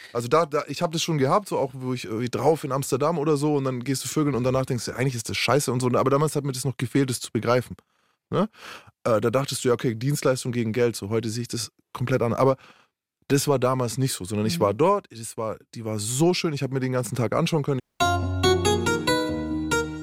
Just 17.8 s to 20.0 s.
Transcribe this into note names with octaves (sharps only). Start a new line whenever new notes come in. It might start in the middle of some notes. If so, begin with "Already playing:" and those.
F#2 F4
F#2
F3 F#4
A#3 G#4
D#3 A#4
D#4 B4
D#2
D#3
D#3 A#4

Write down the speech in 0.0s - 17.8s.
Also da, da ich habe das schon gehabt, so auch wo ich drauf in Amsterdam oder so und dann gehst du vögeln und danach denkst du, eigentlich ist das scheiße und so. Aber damals hat mir das noch gefehlt, das zu begreifen. Ne? Äh, da dachtest du ja, okay, Dienstleistung gegen Geld. So heute sehe ich das komplett an. Aber das war damals nicht so, sondern ich war mhm. dort, das war, die war so schön, ich habe mir den ganzen Tag anschauen können,